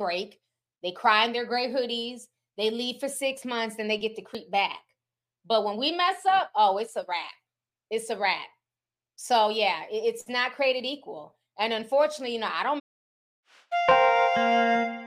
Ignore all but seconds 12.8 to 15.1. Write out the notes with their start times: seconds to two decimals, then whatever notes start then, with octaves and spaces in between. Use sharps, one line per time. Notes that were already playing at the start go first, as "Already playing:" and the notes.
13.72 F5
13.89 A#4 C5 G5
14.36 A#3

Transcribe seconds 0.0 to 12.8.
break. They cry in their gray hoodies they leave for six months, then they get to creep back. But when we mess up, oh, it's a wrap. It's a wrap. So yeah, it's not created equal. And unfortunately, you know, I don't